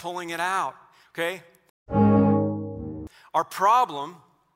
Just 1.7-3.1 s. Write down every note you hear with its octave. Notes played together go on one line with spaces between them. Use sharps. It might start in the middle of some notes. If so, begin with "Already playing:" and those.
G#2 D#3 G#3 C#4
D#2